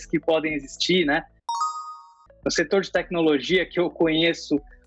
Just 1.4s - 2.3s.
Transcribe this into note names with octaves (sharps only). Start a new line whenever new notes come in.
A#5
C#6
D#6